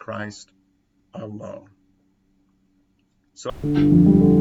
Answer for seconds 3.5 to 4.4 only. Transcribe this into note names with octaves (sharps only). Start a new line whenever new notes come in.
D3
G1
F2
G3
D3